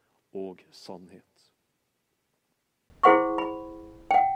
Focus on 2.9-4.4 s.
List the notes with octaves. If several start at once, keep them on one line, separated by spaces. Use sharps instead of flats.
E4 G#4 C5 F#5 C6 C#6
B5
F#5 G5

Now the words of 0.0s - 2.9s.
og sannhet.